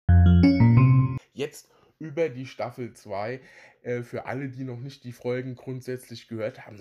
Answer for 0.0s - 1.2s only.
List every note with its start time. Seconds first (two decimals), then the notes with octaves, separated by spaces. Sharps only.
0.09 F2
0.26 F3
0.43 C#4
0.60 A#2
0.77 C3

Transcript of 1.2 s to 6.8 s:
jetzt über die Staffel 2 äh, für alle, die noch nicht die Folgen grundsätzlich gehört haben.